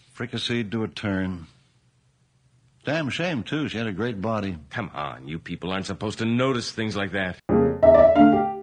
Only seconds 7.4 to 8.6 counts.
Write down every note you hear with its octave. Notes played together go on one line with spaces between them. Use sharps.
F2 C#3 G3 A#3
E2 E5
D5
E5
D3 A3 F5
G4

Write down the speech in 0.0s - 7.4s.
Fricasseed to a turn. Damn shame, too. She had a great body. Come on, you people aren't supposed to notice things like that.